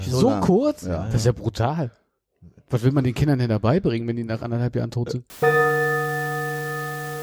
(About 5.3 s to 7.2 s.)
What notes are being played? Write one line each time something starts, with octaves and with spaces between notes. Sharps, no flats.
D3 A#4 F#5 D#6 A6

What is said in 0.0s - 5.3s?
So, so kurz? Ja. Das ist ja brutal. Was will man den Kindern denn dabei bringen, wenn die nach anderthalb Jahren tot sind?